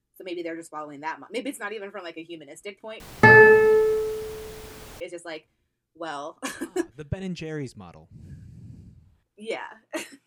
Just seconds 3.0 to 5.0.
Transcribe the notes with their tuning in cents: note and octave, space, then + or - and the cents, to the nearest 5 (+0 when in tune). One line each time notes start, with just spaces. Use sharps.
A4 -20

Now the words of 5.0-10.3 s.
It's just like well. The ben and jerry's model. Yeah.